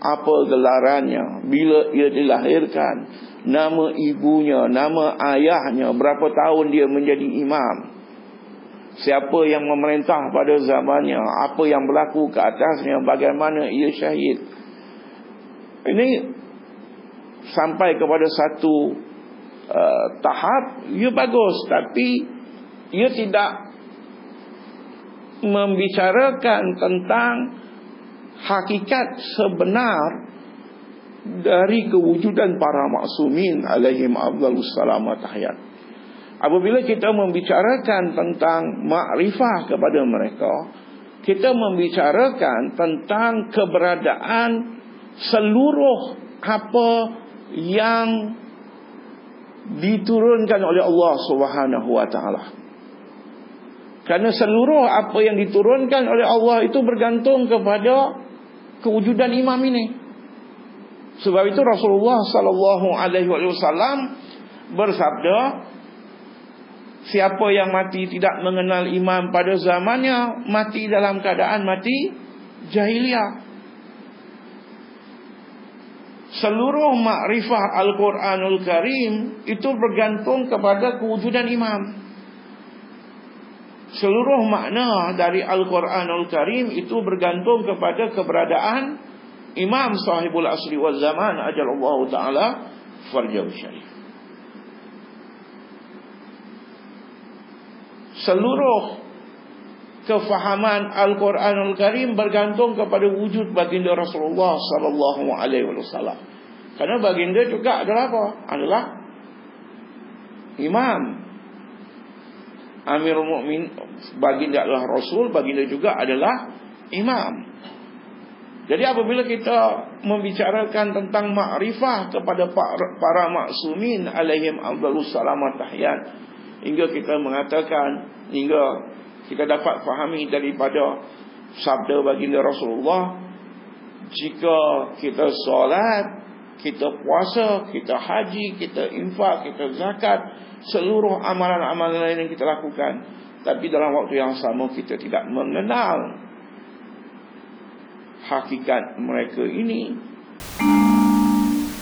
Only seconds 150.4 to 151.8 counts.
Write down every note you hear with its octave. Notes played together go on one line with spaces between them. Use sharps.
G#3 A#3 D4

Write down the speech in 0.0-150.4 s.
Apa gelarannya? Bila ia dilahirkan? Nama ibunya nama ayahnya? Berapa tahun dia menjadi imam? Siapa yang memerintah pada zamannya? Apa yang berlaku ke atasnya? Bagaimana ia syahid? Ini Sampai kepada satu uh, Tahap Ia bagus. Tapi Ia tidak Membicarakan tentang Hakikat sebenar Dari kewujudan para maksumin Alaihim abdullah salamat hayat Apabila kita membicarakan tentang makrifah kepada mereka, kita membicarakan tentang keberadaan seluruh apa yang diturunkan oleh Allah Subhanahu wa taala. Karena seluruh apa yang diturunkan oleh Allah itu bergantung kepada kewujudan imam ini. Sebab itu Rasulullah sallallahu alaihi wasallam bersabda, Siapa yang mati tidak mengenal imam pada zamannya Mati dalam keadaan mati jahiliah Seluruh makrifah Al-Quranul Karim Itu bergantung kepada kewujudan imam. Seluruh makna dari Al-Quranul Karim Itu bergantung kepada keberadaan Imam sahibul asri wal zaman. Ajalallah ta'ala Farjah syarif seluruh kefahaman Al-Quranul Karim bergantung kepada wujud baginda Rasulullah sallallahu alaihi wasallam. Karena baginda juga adalah apa? Adalah imam. Amirul Mukmin baginda adalah rasul, baginda juga adalah imam. Jadi apabila kita membicarakan tentang makrifah kepada para maksumin alaihim afdalus salamat tahiyat hingga kita mengatakan hingga kita dapat fahami daripada sabda baginda Rasulullah jika kita solat kita puasa kita haji kita infak kita zakat seluruh amalan-amalan lain yang kita lakukan tapi dalam waktu yang sama kita tidak mengenal hakikat mereka ini